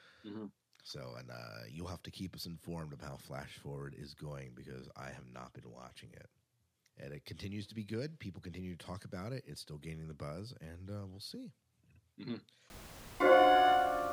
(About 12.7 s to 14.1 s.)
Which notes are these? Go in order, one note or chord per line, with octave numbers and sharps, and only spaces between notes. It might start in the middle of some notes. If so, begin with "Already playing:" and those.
C#4 D4 F4 F#4 C5 D#5 F#5